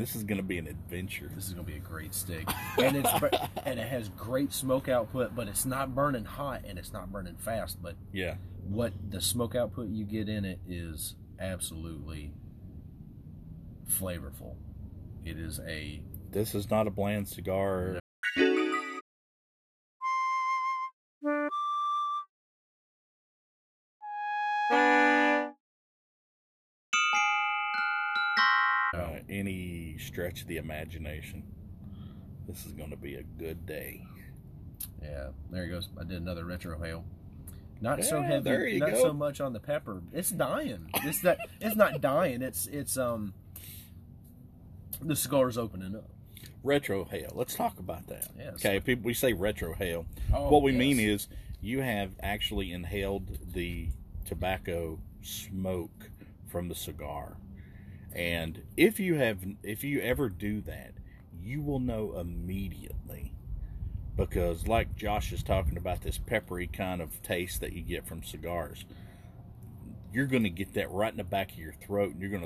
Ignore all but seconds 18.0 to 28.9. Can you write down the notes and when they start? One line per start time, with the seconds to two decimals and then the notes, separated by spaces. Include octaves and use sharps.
18.23 F#6 G#6 A#6 B6 C#7 F7
18.37 C#4 D#4 F#4 A4
18.57 D#6 D7
18.72 D#6 B6
20.02 C6
21.23 D4
21.50 D6
24.03 G#5
24.71 B3 D4
26.93 D#6 F6 C#7 D7 E7 F#7
27.13 G#5 C7 D7
27.74 F6 F#6
28.16 F6
28.37 C6 C#6 E6 G6 A#6 B6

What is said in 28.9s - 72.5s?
uh, any stretch of the imagination. This is going to be a good day. yeah. There he goes. I did another retrohale. Not so heavy. not go. so much on the pepper. It's dying. It's that. It's not dying. It's it's um. The cigar's opening up. Retrohale. Let's talk about that. Yes. Okay, people we say retrohale. Oh, what we yes. mean is you have actually inhaled the tobacco smoke from the cigar. And if you have if you ever do that, you will know immediately because like Josh is talking about this peppery kind of taste that you get from cigars. You're going to get that right in the back of your throat and you're going